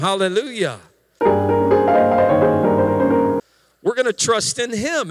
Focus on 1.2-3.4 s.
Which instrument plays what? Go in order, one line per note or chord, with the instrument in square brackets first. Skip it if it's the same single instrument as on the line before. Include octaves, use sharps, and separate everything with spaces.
[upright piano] A#4
G2 G#4
A#4
C#4
G#4 C5
F5
A#3 C5 D#5
F5
C5 D#5
D#3 C#5
G#4 C5
G2 A#4
C5
A#4
C#4 C5
A#4